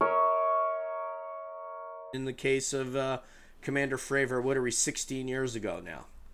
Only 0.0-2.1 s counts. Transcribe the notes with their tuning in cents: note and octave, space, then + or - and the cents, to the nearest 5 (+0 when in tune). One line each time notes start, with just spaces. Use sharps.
A#4 +0 C#5 +5 E5 -40